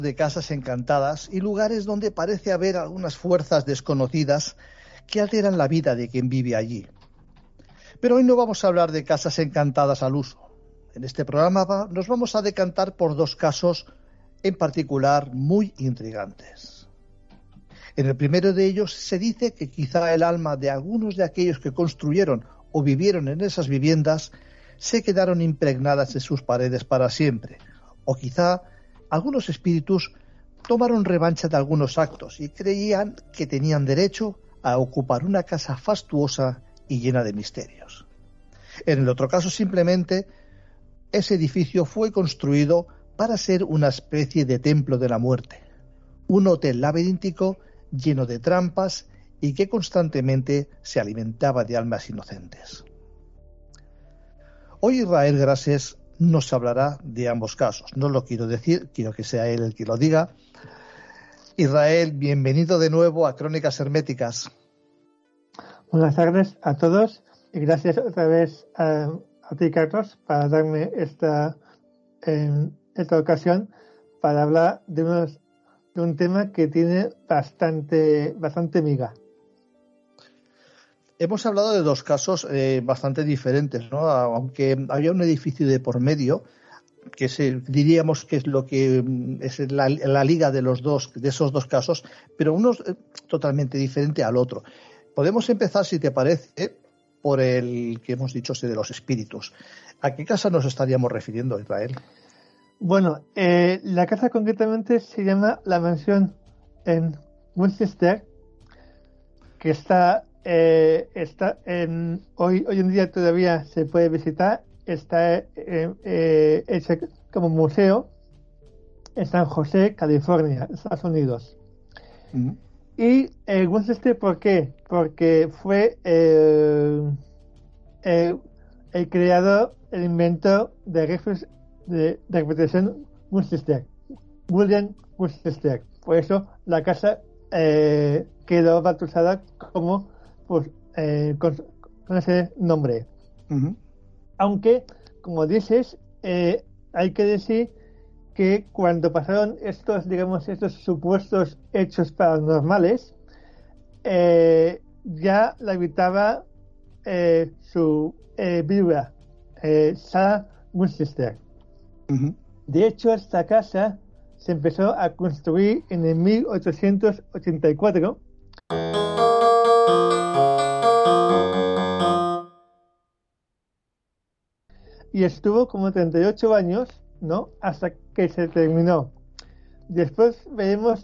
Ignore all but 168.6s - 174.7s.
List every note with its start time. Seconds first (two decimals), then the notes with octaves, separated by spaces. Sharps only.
168.71 E2
168.94 G#3
169.17 A#3
169.41 A#3
169.65 A#3
169.87 F3
170.11 D4
170.34 C#3
170.58 D4
170.83 A#3
171.05 F3
171.29 F#2
171.53 F#2
171.77 F#2
172.00 F3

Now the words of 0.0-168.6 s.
de casas encantadas y lugares donde parece haber algunas fuerzas desconocidas que alteran la vida de quien vive allí. Pero hoy no vamos a hablar de casas encantadas al uso. En este programa nos vamos a decantar por dos casos en particular muy intrigantes. En el primero de ellos se dice que quizá el alma de algunos de aquellos que construyeron o vivieron en esas viviendas se quedaron impregnadas en sus paredes para siempre, o quizá algunos espíritus tomaron revancha de algunos actos y creían que tenían derecho a ocupar una casa fastuosa y llena de misterios. En el otro caso, simplemente, ese edificio fue construido para ser una especie de templo de la muerte, un hotel laberíntico lleno de trampas y que constantemente se alimentaba de almas inocentes. Hoy Israel Grases nos hablará de ambos casos. No lo quiero decir, quiero que sea él el que lo diga. Israel, bienvenido de nuevo a Crónicas Herméticas. Buenas tardes a todos y gracias otra vez a, ti, Carlos, para darme esta, esta ocasión para hablar de, de un tema que tiene bastante, bastante miga. Hemos hablado de dos casos eh, bastante diferentes, ¿no? Aunque había un edificio de por medio, que diríamos que es lo que mm, es la, liga de los dos, de esos dos casos, pero uno es eh, totalmente diferente al otro. Podemos empezar, si te parece, por el que hemos dicho, de los espíritus. ¿A qué casa nos estaríamos refiriendo, Israel? Bueno, eh, la casa concretamente se llama la mansión en Winchester, que está eh, está en, hoy, hoy en día todavía se puede visitar, está eh, eh, hecho como museo en San José, California, Estados Unidos. Mm. Y eh, Winchester, ¿por qué? Porque fue el creador, el inventor de, de, de repetición Winchester, William Winchester. Por eso la casa quedó bautizada como pues, eh, con, ese nombre. Aunque, como dices, eh, hay que decir que cuando pasaron estos, digamos, estos supuestos hechos paranormales, eh, ya la habitaba su viuda, Sarah Winchester. De hecho, esta casa se empezó a construir en el 1884